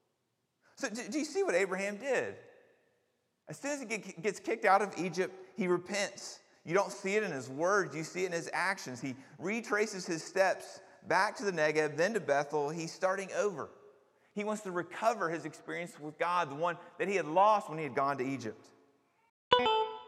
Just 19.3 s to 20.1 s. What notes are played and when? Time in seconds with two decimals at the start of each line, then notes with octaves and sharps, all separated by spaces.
19.53 B4
19.59 B3
19.66 A4